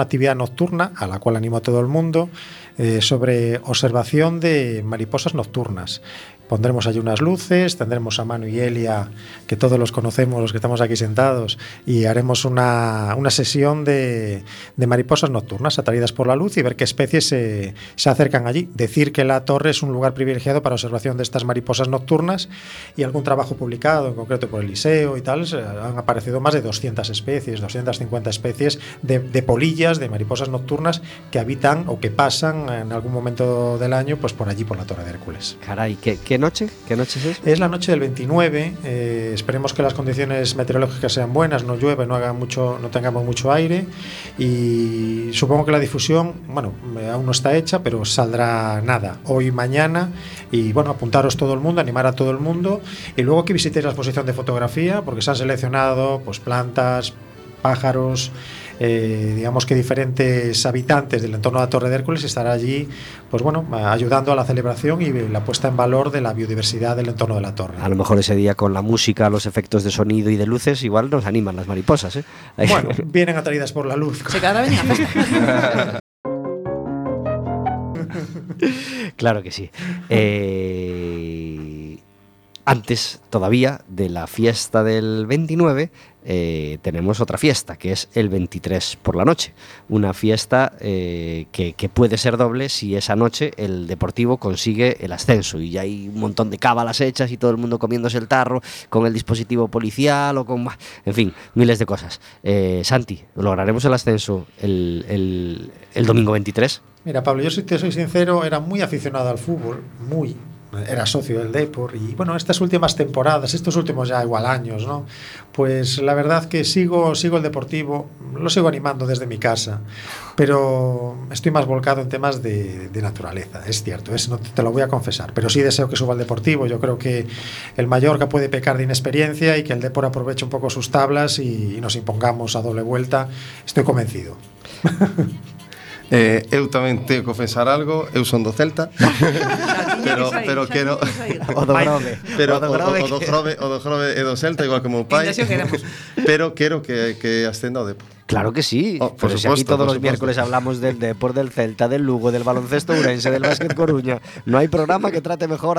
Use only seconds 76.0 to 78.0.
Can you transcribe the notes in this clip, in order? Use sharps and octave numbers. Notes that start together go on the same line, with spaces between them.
C#3 C5
F#3 C5
C#2 C#5
C#3
E1 C5
E1 D#5
E1 F5
E1 F#5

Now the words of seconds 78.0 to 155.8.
Claro que sí. Eh, antes todavía de la fiesta del 29 eh, tenemos otra fiesta, que es el 23 por la noche. Una fiesta eh, que, puede ser doble si esa noche el Deportivo consigue el ascenso y ya hay un montón de cábalas hechas y todo el mundo comiéndose el tarro con el dispositivo policial o con... En fin, miles de cosas. Eh, Santi, ¿lograremos el ascenso el, el, el domingo 23? Mira, Pablo, yo si te soy sincero, era muy aficionado al fútbol, muy, era socio del Depor y bueno, estas últimas temporadas, estos últimos ya igual años, ¿no? Pues la verdad que sigo sigo el Deportivo, lo sigo animando desde mi casa, pero estoy más volcado en temas de, de naturaleza, es cierto, es, no te lo voy a confesar, pero sí deseo que suba el Deportivo, yo creo que el Mallorca puede pecar de inexperiencia y que el Depor aproveche un poco sus tablas y, y nos impongamos a doble vuelta, estoy convencido. Eh, eu tamén teño que confesar algo, eu son do Celta. pero pero quero o do Grove. Pero o do Grove, o, o, do Grove, o do Grove e do Celta igual que o meu pai. pero quero que que ascenda o Depor. Claro que sí. Oh, por pero supuesto, si aquí todos los miércoles hablamos del Depor, del Celta, del Lugo, del baloncesto urense, del básquet Coruña. No hay programa que trate mejor